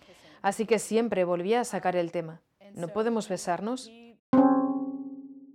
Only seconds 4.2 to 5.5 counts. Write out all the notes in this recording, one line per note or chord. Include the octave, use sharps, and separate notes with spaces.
C4 C#4